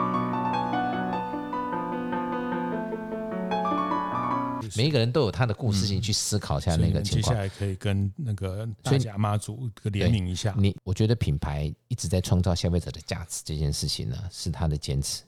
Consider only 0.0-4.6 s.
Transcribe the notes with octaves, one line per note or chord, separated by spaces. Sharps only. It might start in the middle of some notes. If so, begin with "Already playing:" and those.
Already playing: B2 F#3 D4 B5 C#6 D6
B2 C#6
F#3 A5
A5
B3 G#5
D4 F#5
F#3 F#5
B3 A5
D4
B3 B5
F3
B3
F3
B3
F3
A3
A3
A3
F#3
A3 G#5
D6
D4
C#6
D4 B5
B2 D6
C#6
C#4 B5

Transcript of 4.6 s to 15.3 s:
每一个人都有他的故事性去思考一下那个情况。接下来可以跟那个大甲妈祖联名一下。你我觉得品牌一直在创造消费者的价值这件事情呢，是他的坚持。